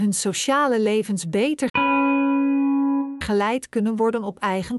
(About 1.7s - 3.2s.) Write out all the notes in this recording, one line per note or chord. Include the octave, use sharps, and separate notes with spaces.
C#4 B4